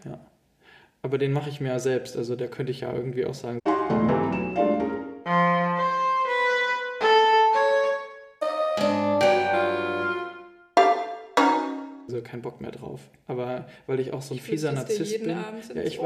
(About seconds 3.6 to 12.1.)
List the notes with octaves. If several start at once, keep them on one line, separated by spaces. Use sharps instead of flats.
D#4 F#4 G4 F5 G#5 C6
E1 A2 A3 F4 D#5
E3 F#3 A3 C4 G4
B1 E7
G#3 A3 D4 F4 D5 F5
C#4 G#4 A#4
F3
C5
B4
A4
C#5
D#5
G#2 D4
G2 F#3 G5
F4
G4 A4 F5
C#4 D#4 F#4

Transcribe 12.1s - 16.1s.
so kein Bock mehr drauf. Aber weil ich auch so ein Ich fieser Narzisst bin. Ja, ich Ohr.